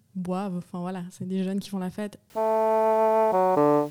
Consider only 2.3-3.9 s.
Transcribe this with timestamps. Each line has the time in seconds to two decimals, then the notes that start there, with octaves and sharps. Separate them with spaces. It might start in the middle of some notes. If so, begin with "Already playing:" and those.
2.36 A3
3.32 F#3
3.57 D3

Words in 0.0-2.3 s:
boivent, enfin voilà, c'est des jeunes qui font la fête.